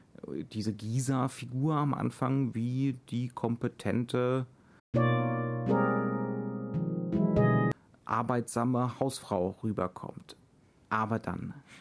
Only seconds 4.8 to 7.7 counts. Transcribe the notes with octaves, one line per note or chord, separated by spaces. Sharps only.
B2 A#3 D#4 F4 C#5 D5
G3 G#3 C4 G#4 A#4 D5
D#3 F3
E3 F#3 G#3 E4
B2 D3 G3 G#4 D#5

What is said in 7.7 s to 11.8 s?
arbeitsame Hausfrau rüberkommt. Aber dann.